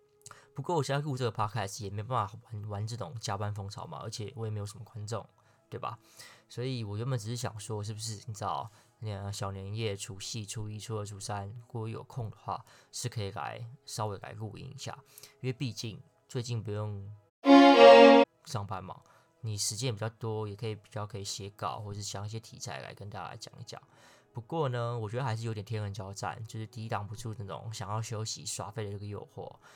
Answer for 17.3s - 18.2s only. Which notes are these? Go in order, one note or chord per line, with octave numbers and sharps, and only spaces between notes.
C#4 F4
A#3 C#4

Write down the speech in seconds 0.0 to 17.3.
不过我现在录这个 podcast 也没办法玩玩这种加班风潮嘛，而且我也没有什么观众，对吧？所以我原本只是想说，是不是你知道，那小年夜、除夕、初一、初二、初三，如果有空的话，是可以来稍微来录音一下，因为毕竟最近不用